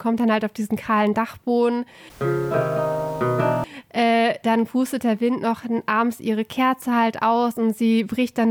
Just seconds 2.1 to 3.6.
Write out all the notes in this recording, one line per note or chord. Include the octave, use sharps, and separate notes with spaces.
C#3 F3
C3 D#3 C#4 E4
D#4
B2
E3 F#3 D4 D#4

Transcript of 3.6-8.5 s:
Äh, dann pustet der Wind noch abends ihre Kerze halt aus und sie bricht dann